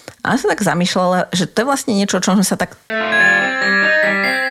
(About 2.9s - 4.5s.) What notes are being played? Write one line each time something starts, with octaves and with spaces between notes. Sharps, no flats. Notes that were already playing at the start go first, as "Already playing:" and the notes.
Already playing: A3
F4
G#6
G3 A6
C4
G3 A#6
D#4
G3 B6
C4 C7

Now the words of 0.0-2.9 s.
A ja sa tak zamýšľala, že to je vlastne niečo, o čom sme sa tak